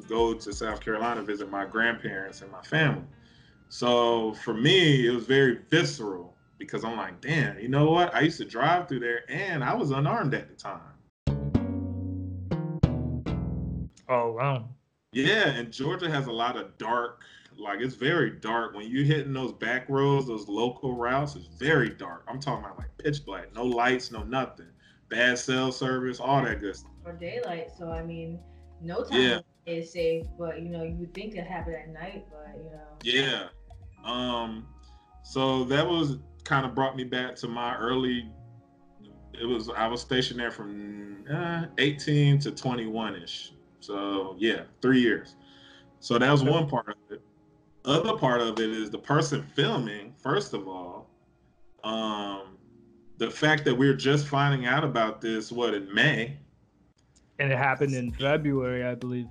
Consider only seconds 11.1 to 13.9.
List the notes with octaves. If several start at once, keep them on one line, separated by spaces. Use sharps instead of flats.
C#2 D3
F#2 A#3 B3 C#4
D#3 F3
D#2 B2 D3 E3
B1 E2 D3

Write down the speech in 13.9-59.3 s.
Oh, wow. Yeah, and Georgia has a lot of dark, like it's very dark. When you're hitting those back roads, those local routes, it's very dark. I'm talking about like pitch black, no lights, no nothing. Bad cell service, all that good stuff. Or daylight. So I mean, no time yeah. is safe, but you know, you would think it happened at night, but you know. Yeah. Um so that was kind of brought me back to my early it was I was stationed there from uh, 18 to 21 ish. So yeah, three years. So that was one part of it. Other part of it is the person filming. First of all, um, the fact that we're just finding out about this what in May, and it happened in February, I believe.